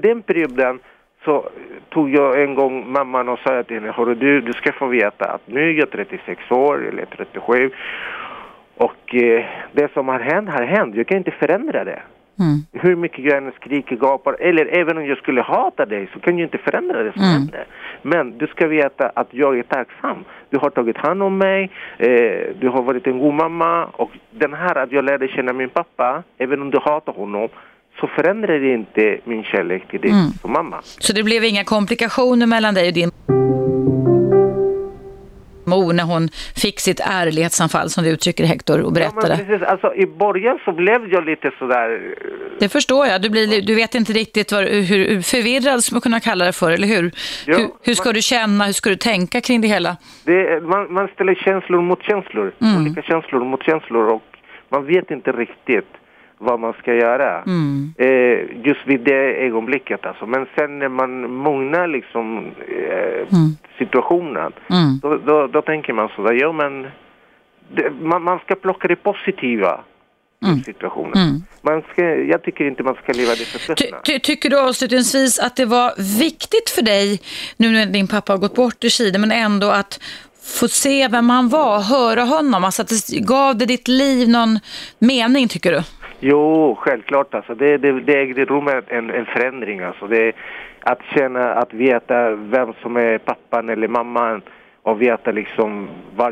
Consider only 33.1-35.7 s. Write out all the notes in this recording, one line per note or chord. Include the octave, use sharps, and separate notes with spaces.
C3 G4
C4
C3
C3
G3 F4
G3
G4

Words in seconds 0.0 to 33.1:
den perioden så tog jag en gång mamman och sa till henne, Hörru, du, du ska få veta att nu är jag 36 år eller 37 och eh, det som har hänt har hänt. Jag kan inte förändra det. Mm. Hur mycket jag än skriker, gapar, eller även om jag skulle hata dig så kan jag inte förändra det som mm. händer. Men du ska veta att jag är tacksam. Du har tagit hand om mig, eh, du har varit en god mamma och den här att jag lärde känna min pappa, även om du hatar honom, så förändrar det inte min kärlek till dig mm. som mamma. Så det blev inga komplikationer mellan dig och din